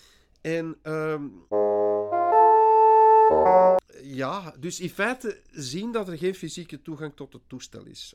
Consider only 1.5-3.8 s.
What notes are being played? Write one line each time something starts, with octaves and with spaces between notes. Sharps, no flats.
G#2
F4
A4
D#2
F#3